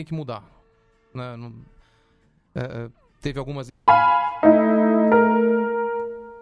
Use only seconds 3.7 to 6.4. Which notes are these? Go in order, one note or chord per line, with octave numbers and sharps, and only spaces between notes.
F5 G#5 B5
A3 D#4 E4
A#4